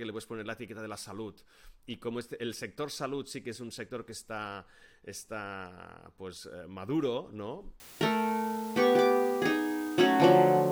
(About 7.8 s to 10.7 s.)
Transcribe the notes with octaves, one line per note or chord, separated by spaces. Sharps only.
A3 A#4
B3 G4 C#6
G4 D6
D#4 G#4
F#3 A3 C#4 F#4
D3 F3 F#3